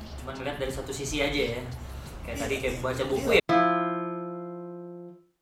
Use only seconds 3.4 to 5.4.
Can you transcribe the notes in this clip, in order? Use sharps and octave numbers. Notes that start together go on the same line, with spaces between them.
F3 E4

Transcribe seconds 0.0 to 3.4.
Cuman ngeliat dari satu sisi aja ya. Kayak tadi kayak baca buku Iya.